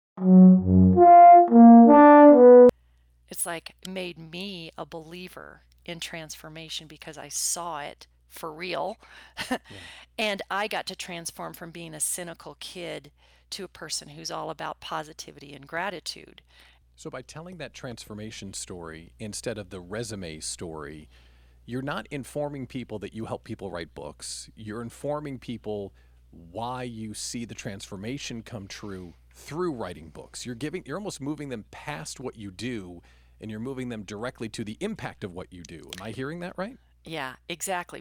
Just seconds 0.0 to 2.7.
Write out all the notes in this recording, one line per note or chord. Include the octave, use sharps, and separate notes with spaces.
F#3
F#2
F4
A#3
D4
B3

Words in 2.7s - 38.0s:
It's like it made me a believer in transformation because I saw it for real. yeah. And I got to transform from being a cynical kid to a person who's all about positivity and gratitude. So, by telling that transformation story instead of the resume story, you're not informing people that you help people write books. You're informing people why you see the transformation come true through writing books. You're giving you're almost moving them past what you do and you're moving them directly to the impact of what you do. Am I hearing that right? Yeah, exactly.